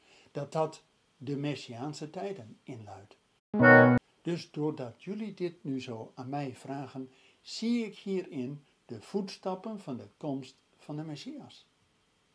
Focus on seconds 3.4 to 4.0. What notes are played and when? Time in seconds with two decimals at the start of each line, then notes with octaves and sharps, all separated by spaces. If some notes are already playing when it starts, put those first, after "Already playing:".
3.54 G#3
3.59 B2 D#3 F#3 B3 C#4 F#4